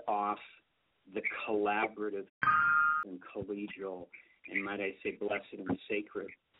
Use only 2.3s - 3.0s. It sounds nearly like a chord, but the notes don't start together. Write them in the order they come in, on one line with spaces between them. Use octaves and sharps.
G6 D#6 F6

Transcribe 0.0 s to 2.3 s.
off the collaborative